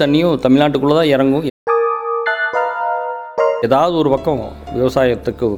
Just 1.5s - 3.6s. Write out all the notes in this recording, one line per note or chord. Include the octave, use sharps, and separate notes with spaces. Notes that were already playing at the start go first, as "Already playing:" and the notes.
A#4 G#5 A5 D6 D#6
E5 A5 F#6 A6 C7
B4 D#5 F5 A#5 F6
A#4 C#5 D#5 A#5 C6 F6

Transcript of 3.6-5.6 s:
ஏதாவது ஒரு பக்கம் விவசாயத்துக்கு